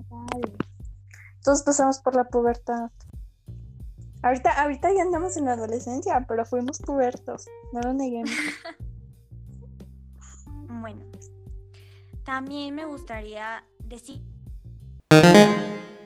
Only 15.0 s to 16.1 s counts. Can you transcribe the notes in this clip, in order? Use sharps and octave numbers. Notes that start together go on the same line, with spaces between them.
D#3
F3
G#3